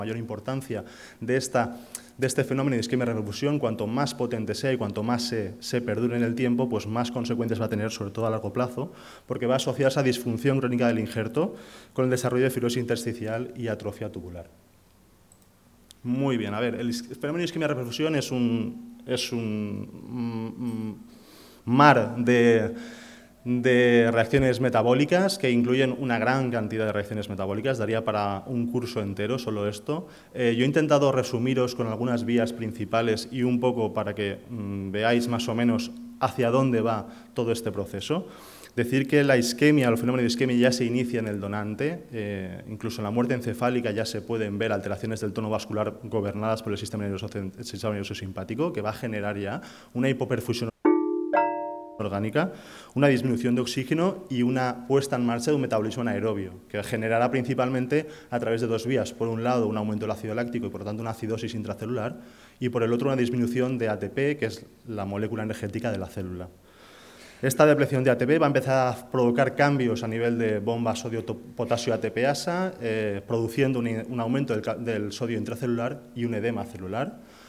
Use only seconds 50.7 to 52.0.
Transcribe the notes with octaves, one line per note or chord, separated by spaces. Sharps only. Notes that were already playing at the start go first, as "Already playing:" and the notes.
D#4 F4 G#4
D5 F5 A#5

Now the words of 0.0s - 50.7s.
mayor importancia de, esta, de este fenómeno de isquemia reperfusión, cuanto más potente sea y cuanto más se, perdure en el tiempo, pues más consecuencias va a tener, sobre todo a largo plazo, porque va a asociarse a disfunción crónica del injerto con el desarrollo de fibrosis intersticial y atrofia tubular. Muy bien, a ver, el fenómeno de isquemia reperfusión es un, es un mar de de reacciones metabólicas que incluyen una gran cantidad de reacciones metabólicas, daría para un curso entero solo esto. Eh, yo he intentado resumiros con algunas vías principales y un poco para que mm, veáis más o menos hacia dónde va todo este proceso. Decir que la isquemia, el fenómeno de isquemia ya se inicia en el donante, eh, incluso en la muerte encefálica ya se pueden ver alteraciones del tono vascular gobernadas por el sistema nervioso, nervioso simpático, que va a generar ya una hipoperfusión